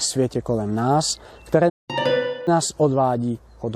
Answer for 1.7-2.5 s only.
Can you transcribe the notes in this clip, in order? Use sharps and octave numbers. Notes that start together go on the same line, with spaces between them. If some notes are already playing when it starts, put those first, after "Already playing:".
A#5
D5
B4